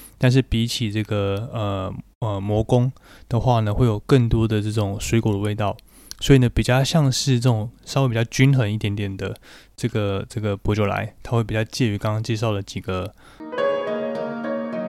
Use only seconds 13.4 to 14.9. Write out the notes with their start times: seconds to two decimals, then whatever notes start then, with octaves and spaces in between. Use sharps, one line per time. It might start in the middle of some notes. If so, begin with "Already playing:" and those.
Already playing: A#3 D#4
13.52 B4
13.58 G#4 C#5
13.87 A#3 D#5
14.15 A#3 D#5
14.44 D#4 C#5
14.72 F#3 D#5